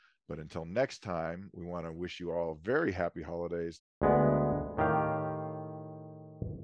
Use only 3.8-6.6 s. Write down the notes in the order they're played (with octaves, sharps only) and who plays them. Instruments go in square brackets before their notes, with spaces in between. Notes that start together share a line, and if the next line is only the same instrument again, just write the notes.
[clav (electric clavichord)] D2 G#3 B3
A2 D#3 G4 F5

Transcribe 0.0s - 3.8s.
But until next time, we want to wish you all very happy holidays.